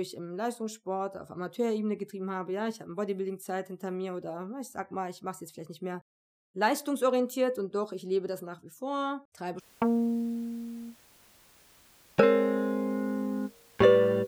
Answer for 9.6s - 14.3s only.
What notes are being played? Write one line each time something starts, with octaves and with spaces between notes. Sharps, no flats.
A#3
G#3 C4 A#4 C#5
A2 G3 G4 B4 D5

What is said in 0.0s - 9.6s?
ich im Leistungssport auf Amateurebene getrieben habe. Ja, ich habe eine Bodybuilding-Zeit hinter mir oder ich sag mal, ich mache es jetzt vielleicht nicht mehr leistungsorientiert und doch, ich lebe das nach wie vor, treibe